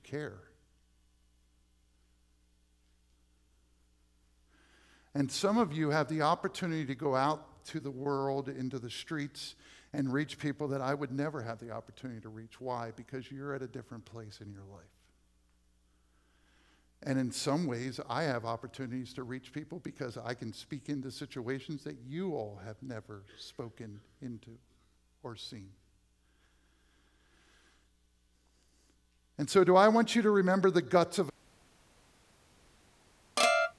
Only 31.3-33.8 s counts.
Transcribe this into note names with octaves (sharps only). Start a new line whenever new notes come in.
D5 E5 F5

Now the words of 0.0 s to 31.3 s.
care. And some of you have the opportunity to go out to the world, into the streets, and reach people that I would never have the opportunity to reach. Why? Because you're at a different place in your life. And in some ways, I have opportunities to reach people because I can speak into situations that you all have never spoken into or seen. And so, do I want you to remember the guts of